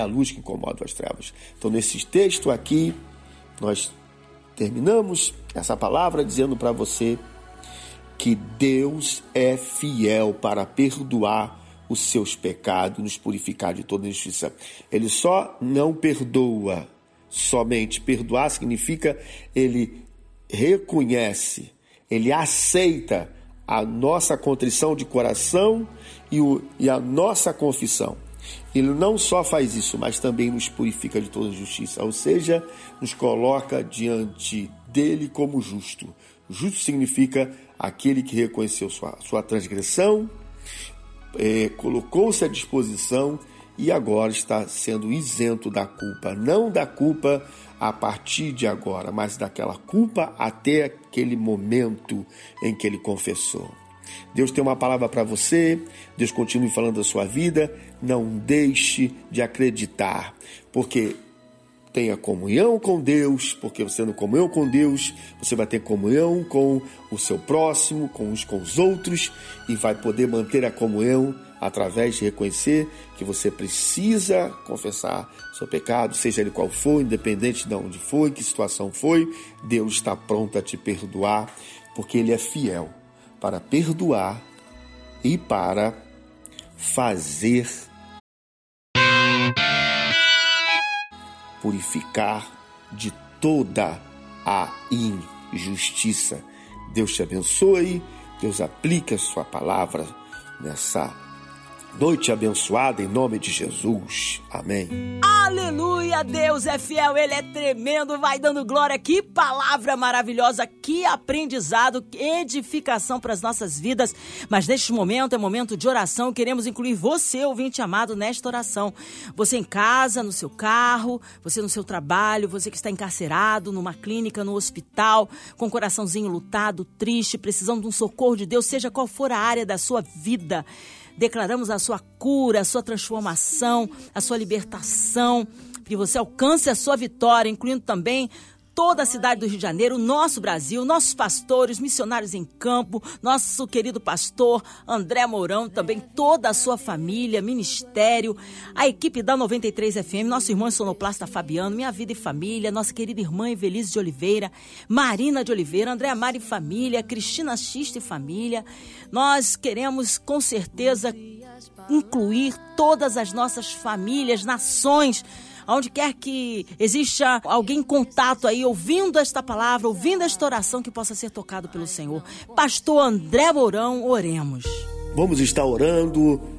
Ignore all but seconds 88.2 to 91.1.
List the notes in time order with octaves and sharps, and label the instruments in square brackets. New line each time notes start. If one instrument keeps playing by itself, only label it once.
[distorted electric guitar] B2 [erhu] C5
[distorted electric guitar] A3 D4 [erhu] F5
[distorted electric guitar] E4 [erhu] F#6
[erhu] G#5